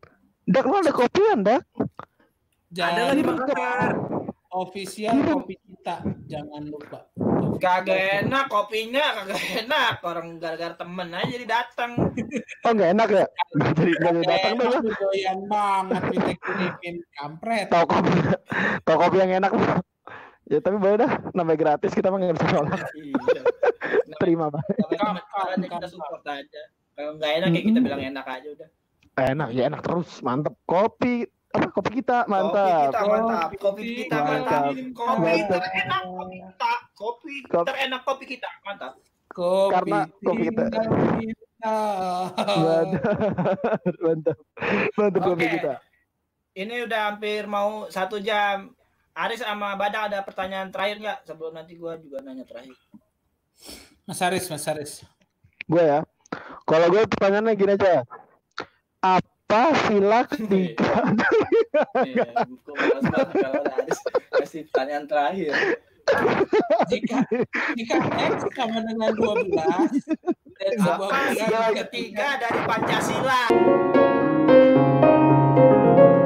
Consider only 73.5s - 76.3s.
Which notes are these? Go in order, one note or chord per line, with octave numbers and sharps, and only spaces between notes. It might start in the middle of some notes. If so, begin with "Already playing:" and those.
Already playing: A#3 C#4 F4 F#4 F5
C#4
A#3 C#4 C#5
D#3
C4 C5
C#3
C#3 D#4 D#5
C#3
C#3 C4 C5
G#3 G#4
F3 A#3 A#4
C#4 C#5